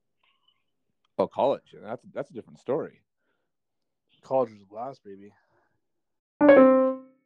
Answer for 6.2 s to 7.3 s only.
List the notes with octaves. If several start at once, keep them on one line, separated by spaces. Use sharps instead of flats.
D4
C#5
C4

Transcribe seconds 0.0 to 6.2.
oh, college. That's that's a different story. College was a blast, baby.